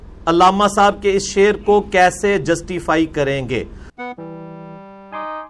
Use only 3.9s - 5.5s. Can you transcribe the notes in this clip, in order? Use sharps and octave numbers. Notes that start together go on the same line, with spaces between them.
B3 F#5
E3 G3
D#4 G#5 C6 D6